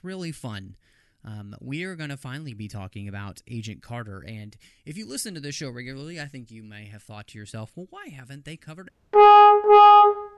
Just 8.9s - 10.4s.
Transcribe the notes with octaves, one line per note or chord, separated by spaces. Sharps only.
G#4
G#4